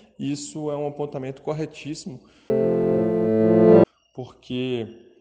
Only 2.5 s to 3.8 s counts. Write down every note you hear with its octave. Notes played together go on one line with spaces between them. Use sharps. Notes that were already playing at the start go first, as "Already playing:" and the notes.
Already playing: C3 A3
F3
A2
A2
F3
A2 G3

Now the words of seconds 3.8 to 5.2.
porque